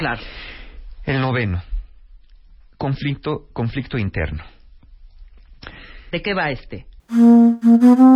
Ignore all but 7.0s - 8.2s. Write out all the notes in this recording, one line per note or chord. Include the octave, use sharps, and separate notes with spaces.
A#3
A#3
B3
C4